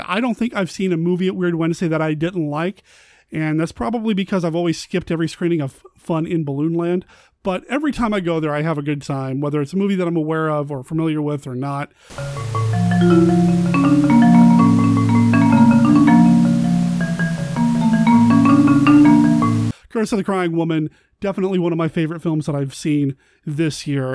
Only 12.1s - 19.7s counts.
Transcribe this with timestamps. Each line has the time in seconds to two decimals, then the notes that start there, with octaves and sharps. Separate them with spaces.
12.18 C#3
12.37 A2
12.55 A2
12.73 F3
12.92 F3
13.01 F4
13.10 C#3 E4
13.29 F3
13.48 C#3
13.66 C#3
13.74 C#4
13.84 C#3 D4
14.04 C#3
14.10 A#3
14.22 F3
14.34 A#3
14.41 C#3
14.50 A#3
14.59 A2 C#4
14.78 A2
14.84 C#4
14.96 A2
15.09 A#3
15.15 A2
15.33 E3 C#4
15.42 A#3
15.50 C#3 A3
15.57 A#3
15.71 C#3
15.85 E3 D4
15.96 C#4
16.07 F3 A#3
16.26 C#3
16.45 C#3
16.64 F3
16.82 C#3
17.01 E3
17.19 E3
17.38 C#3
17.56 E3 A#3
17.75 E3
17.81 A3
17.93 E3
18.07 A#3
18.12 A2
18.30 E3 C#4
18.46 C#4
18.49 C#3 D4
18.67 C#3 C#4
18.87 C#3 D4
19.05 E3 A#3
19.24 E3
19.42 A2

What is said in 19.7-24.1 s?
Curse of the Crying Woman, definitely one of my favorite films that I've seen this year.